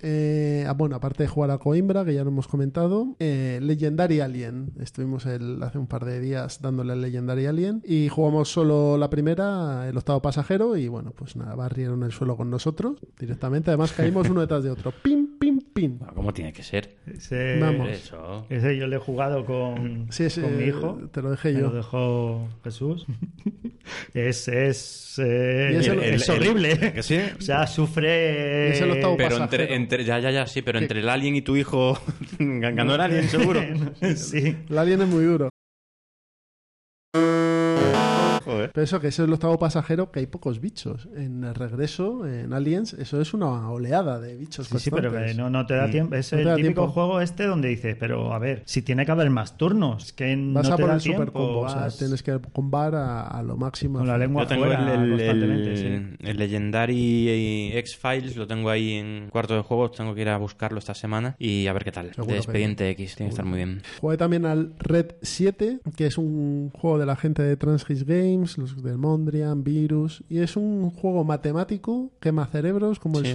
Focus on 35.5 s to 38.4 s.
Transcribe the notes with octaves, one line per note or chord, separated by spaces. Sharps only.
E3
G#2 C#3
D#3 A3 B3
F3